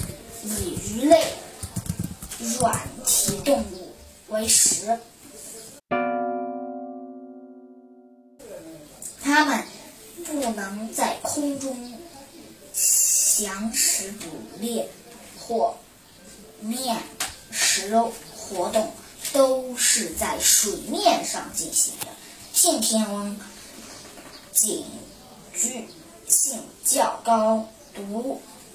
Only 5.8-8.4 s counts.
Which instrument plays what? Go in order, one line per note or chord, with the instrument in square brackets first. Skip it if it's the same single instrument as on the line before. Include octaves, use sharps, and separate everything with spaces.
[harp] B3 C4 F#4 D5 F5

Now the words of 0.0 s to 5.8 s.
以鱼类软体动物为食。